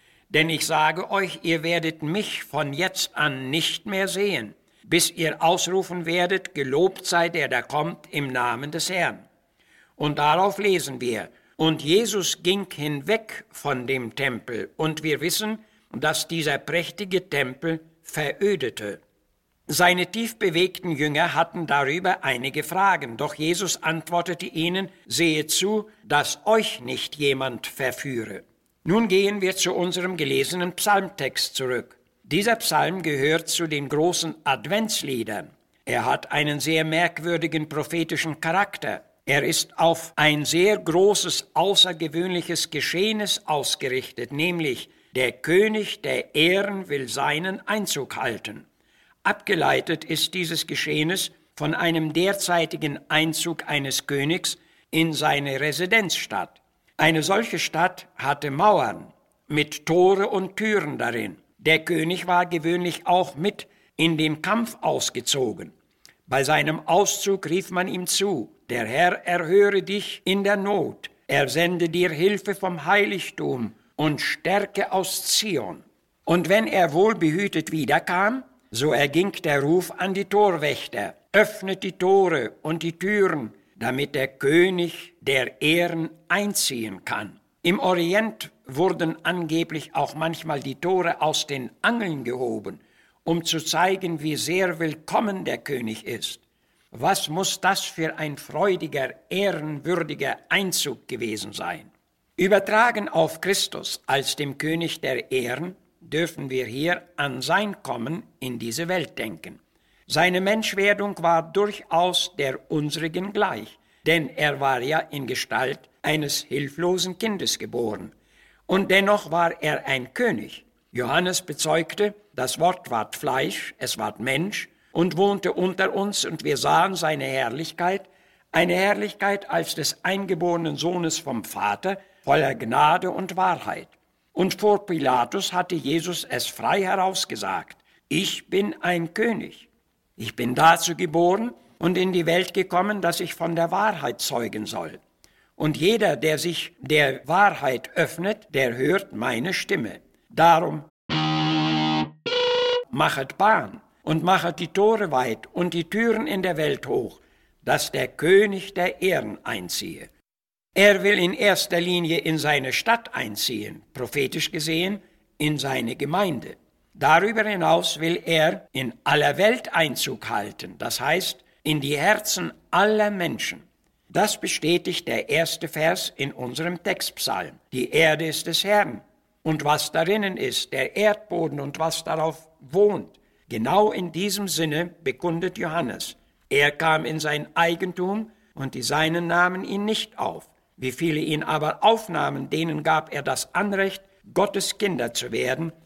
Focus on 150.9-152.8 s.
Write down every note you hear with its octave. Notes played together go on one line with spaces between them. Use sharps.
D#2 D#3
A#4 B4